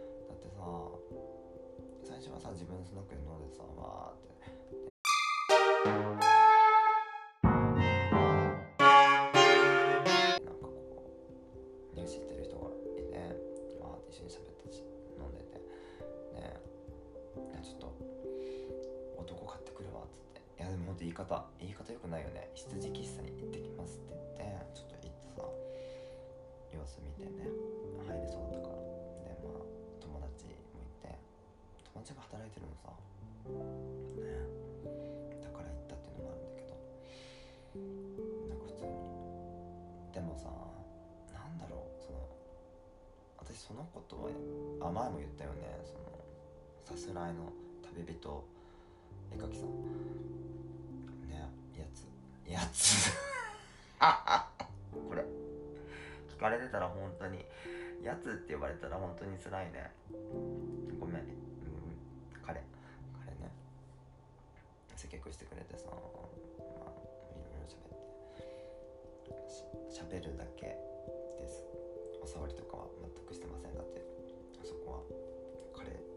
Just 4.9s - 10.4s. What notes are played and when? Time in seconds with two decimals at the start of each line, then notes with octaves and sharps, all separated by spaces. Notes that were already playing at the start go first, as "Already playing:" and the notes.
5.05 D6 D#6 C7
5.49 G4 A#4 D#5
5.85 G#2
6.22 A4 G#5
7.44 A1 G#2 B2 D#3 F#3 G#3 A#3 F#4
7.77 F#2 C5 A#5
8.12 E2 G2 D3 D#3 G#3 G4 C5
8.79 C#3 C#4
9.34 C#3 F4 G4
10.06 F#3 F4